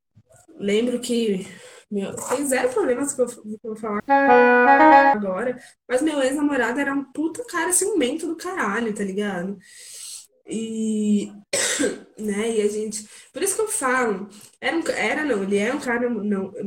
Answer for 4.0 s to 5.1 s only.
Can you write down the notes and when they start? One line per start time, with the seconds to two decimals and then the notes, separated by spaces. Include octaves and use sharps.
4.09 C#4
4.28 B3
4.66 C#4
4.79 D#4
4.91 C#4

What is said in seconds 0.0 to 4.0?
lembro que meu, tem zero problemas com o que eu vou falar